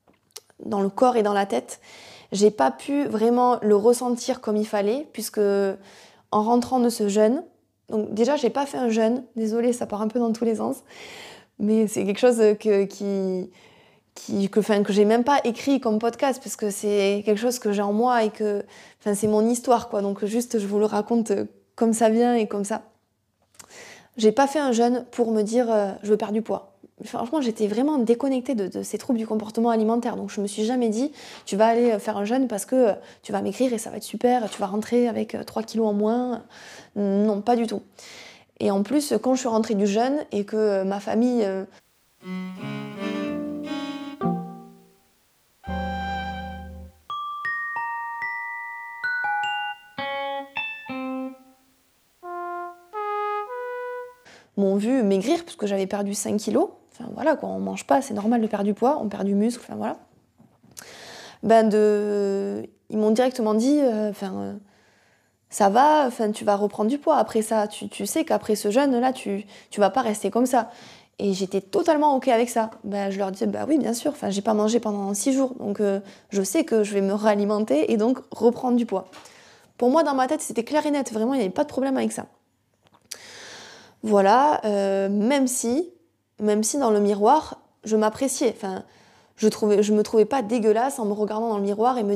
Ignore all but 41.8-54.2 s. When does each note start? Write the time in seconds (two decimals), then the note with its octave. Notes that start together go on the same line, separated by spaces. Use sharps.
42.22 F#3
42.59 C#3 G#3
42.97 G3 A3 D4
43.28 F2
43.64 C#4 D#4
44.21 F3 A#3 G4
45.67 D#2 F#3 C5 G5
47.10 D6
47.45 A#6
47.76 A#5
48.22 B6
49.04 F#6
49.24 G#5
49.43 F7
49.98 C#4
50.57 A5
50.89 C4
52.24 F4
52.95 G#4
53.49 B4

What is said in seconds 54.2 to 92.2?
m'ont vu maigrir, parce que j'avais perdu 5 kilos, enfin voilà, quoi, on mange pas, c'est normal de perdre du poids, on perd du muscle, enfin voilà. ben de, ils m'ont directement dit, enfin, ça va, enfin, tu vas reprendre du poids. Après ça, tu, tu sais qu'après ce jeûne-là, tu, tu vas pas rester comme ça. Et j'étais totalement OK avec ça. Ben, je leur disais, bah oui, bien sûr, enfin, j'ai pas mangé pendant six jours, donc je sais que je vais me réalimenter et donc reprendre du poids. Pour moi, dans ma tête, c'était clair et net. Vraiment, il n'y avait pas de problème avec ça. Voilà, euh, même si, même si dans le miroir, je m'appréciais. Enfin, je trouvais, je me trouvais pas dégueulasse en me regardant dans le miroir et me